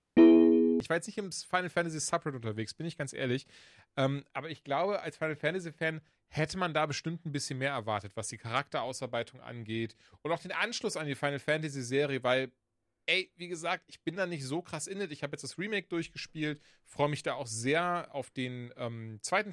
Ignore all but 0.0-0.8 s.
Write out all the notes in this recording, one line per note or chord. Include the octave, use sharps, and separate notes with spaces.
B3 E4 G#4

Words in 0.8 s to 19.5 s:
Ich war jetzt nicht im Final Fantasy Subreddit unterwegs, bin ich ganz ehrlich. Ähm, aber ich glaube, als Final Fantasy Fan hätte man da bestimmt ein bisschen mehr erwartet, was die Charakterausarbeitung angeht und auch den Anschluss an die Final Fantasy Serie, weil ey, wie gesagt, ich bin da nicht so krass in it. Ich habe jetzt das Remake durchgespielt, freue mich da auch sehr auf den ähm, zweiten